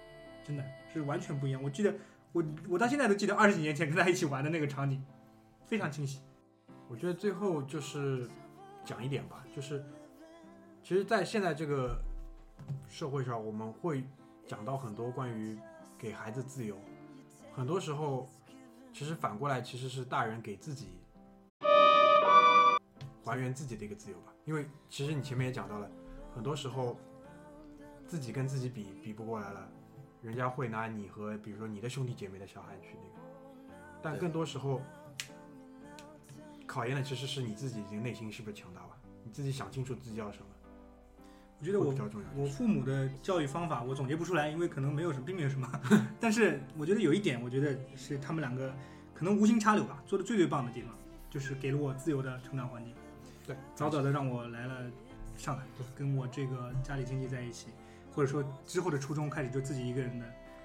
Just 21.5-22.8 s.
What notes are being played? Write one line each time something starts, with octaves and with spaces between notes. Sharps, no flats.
D5 D#5
B4 D6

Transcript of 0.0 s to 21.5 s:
真的是完全不一样。我记得我我到现在都记得二十几年前跟他一起玩的那个场景，非常清晰。我觉得最后就是讲一点吧，就是其实，在现在这个社会上，我们会讲到很多关于给孩子自由，很多时候其实反过来其实是大人给自己